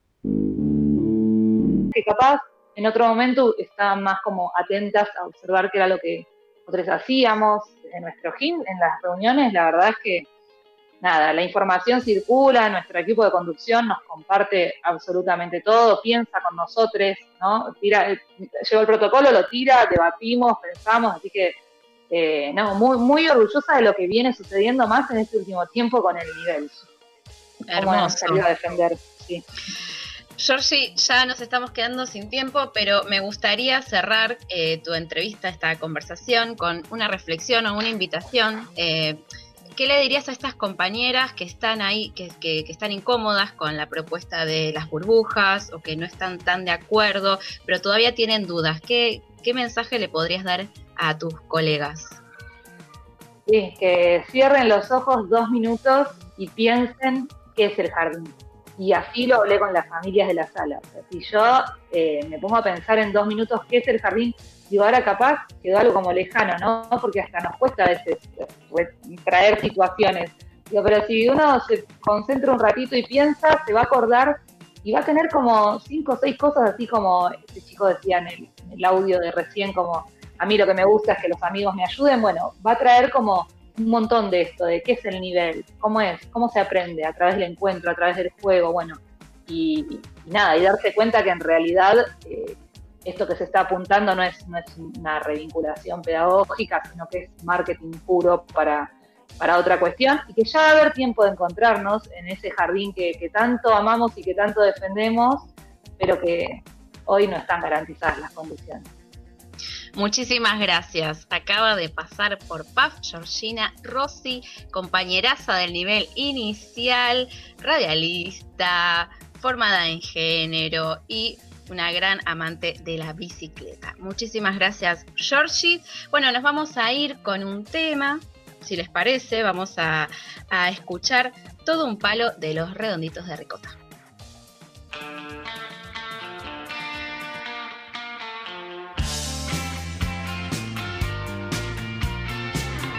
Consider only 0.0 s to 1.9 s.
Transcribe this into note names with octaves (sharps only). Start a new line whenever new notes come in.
G#1
D2
A2
D#1